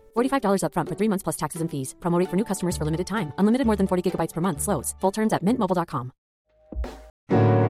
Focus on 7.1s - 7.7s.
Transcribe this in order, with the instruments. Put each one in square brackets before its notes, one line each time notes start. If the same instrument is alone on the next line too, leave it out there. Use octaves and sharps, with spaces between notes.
[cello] A2 [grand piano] D3 F#3 A#3 C#4 F#4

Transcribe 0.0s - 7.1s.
$45 upfront for three months plus taxes and fees. Promo for new customers for limited time. Unlimited more than 40 gigabytes per month. Slows. Full terms at mintmobile.com.